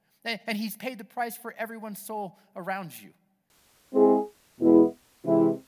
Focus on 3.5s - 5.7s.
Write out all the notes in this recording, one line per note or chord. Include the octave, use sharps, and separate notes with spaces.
G#3 C4 E4 G#4
E2 B2 G#3 B3 E4
C3 E3 G#3 C4 E4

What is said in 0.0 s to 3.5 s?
And, and he's paid the price for everyone's soul around you.